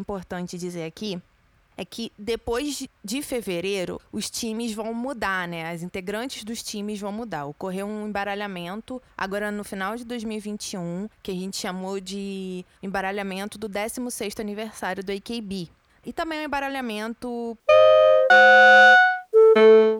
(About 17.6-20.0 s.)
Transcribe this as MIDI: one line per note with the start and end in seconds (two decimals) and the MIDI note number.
17.69 18.27 72
17.69 18.22 75
18.30 18.93 72
18.30 19.18 78
19.34 19.53 69
19.56 19.95 57
19.56 19.83 69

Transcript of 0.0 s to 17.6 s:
importante dizer aqui, é que depois de fevereiro, os times vão mudar, né? As integrantes dos times vão mudar. Ocorreu um embaralhamento agora no final de 2021, que a gente chamou de embaralhamento do 16º aniversário do AKB. E também um embaralhamento